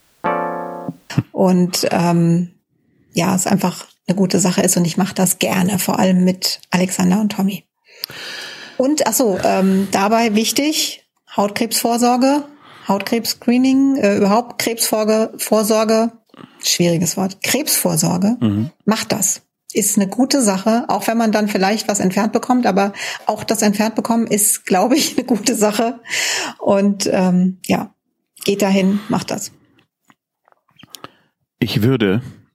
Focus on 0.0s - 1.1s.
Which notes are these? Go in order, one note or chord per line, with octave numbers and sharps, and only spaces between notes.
F3 B3 C#4 A4 C#5 D5